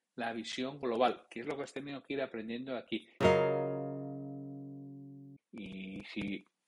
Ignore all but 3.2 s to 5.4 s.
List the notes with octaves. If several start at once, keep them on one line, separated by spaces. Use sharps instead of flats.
C#3 F#3 F4 A#4 D#5 F5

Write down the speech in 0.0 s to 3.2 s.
la visión global, que es lo que has tenido que ir aprendiendo aquí.